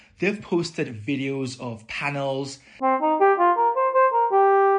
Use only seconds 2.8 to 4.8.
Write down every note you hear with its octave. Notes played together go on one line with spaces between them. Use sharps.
C4
D#4
G4
F4
A#4
C5
C5
A#4
G4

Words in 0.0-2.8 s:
they've posted videos of panels